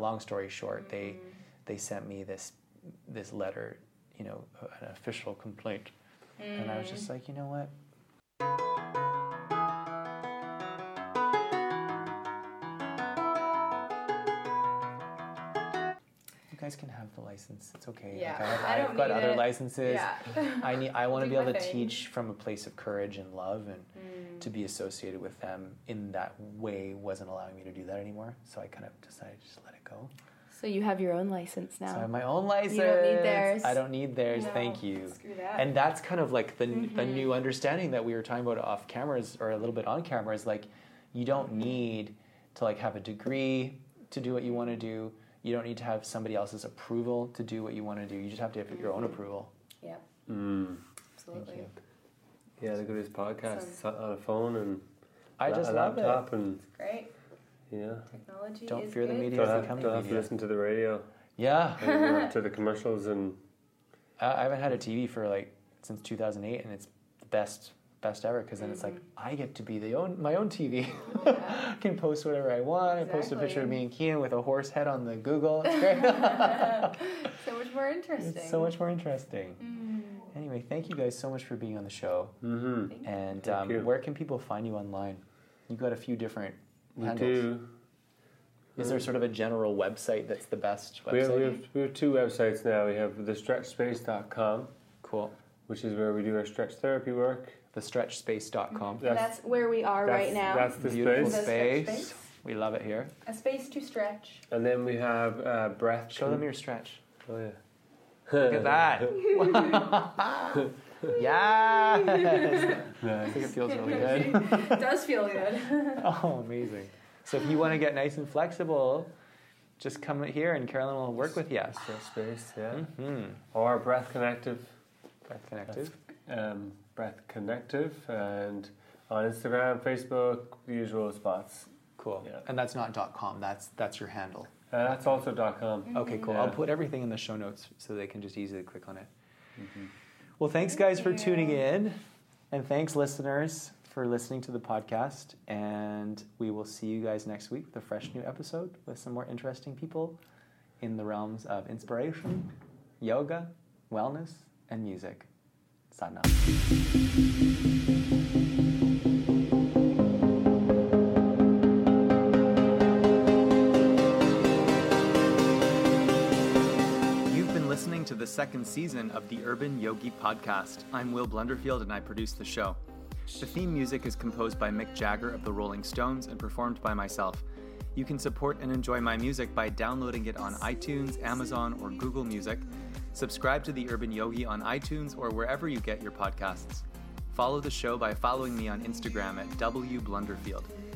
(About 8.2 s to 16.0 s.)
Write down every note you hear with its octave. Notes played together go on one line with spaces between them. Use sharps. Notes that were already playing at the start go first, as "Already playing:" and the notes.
C#3 B4
E2 B4
E2 G#4
C#3 B4
C#3
E2
E3 G#4
E3
E3
B3
B3
E3
F#3
F#3
F#2
B3 B4
F#3 G#4
B3 F#4
E3
G#2
G#2
G#2
G#2
E3
F#2 C#4
F#2 B3
B3 E4
F#3 E4
F#2
B3
B3 G#4
B2 G#4
B3 G#4
B2 B4
B2
B2
E2
E2
E2
E2 G#4
E2 F#4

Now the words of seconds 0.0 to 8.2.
Long story short, they Mm-hmm. they sent me this this letter, you know, an official complaint, and I was Mm. just like, you know what?